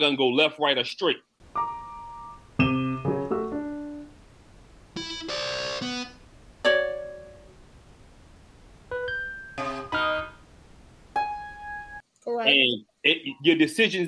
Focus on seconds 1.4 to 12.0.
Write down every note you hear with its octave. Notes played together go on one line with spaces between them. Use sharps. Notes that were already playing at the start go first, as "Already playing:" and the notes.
A#5 D6
C3 D6 D#7 E7 G7
C#3 F#3
A3 F#4 E6
D4
E4
C5 D5
B3
F#4 C#5 D5
B4
G6
C3
B2 D#4 B5 F6
G#5